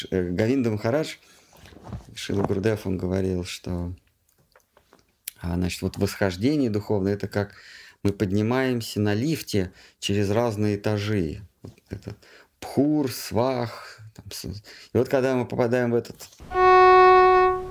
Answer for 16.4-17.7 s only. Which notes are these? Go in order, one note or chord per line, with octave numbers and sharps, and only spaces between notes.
F#4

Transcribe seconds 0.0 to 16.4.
Э, Гавинда Махарадж– Шила Гурдев, он говорил, что а, значит, вот восхождение духовное, это как мы поднимаемся на лифте через разные этажи. Вот это пхур, свах. Там, и вот когда мы попадаем в этот